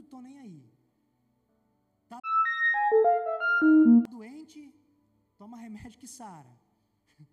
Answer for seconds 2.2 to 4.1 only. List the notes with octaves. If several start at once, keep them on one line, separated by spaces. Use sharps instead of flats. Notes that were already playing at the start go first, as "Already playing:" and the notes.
E6
A#6
G#5
A4
F5
E5
F6
D#4
A#3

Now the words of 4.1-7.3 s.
doente, toma remédio que sara,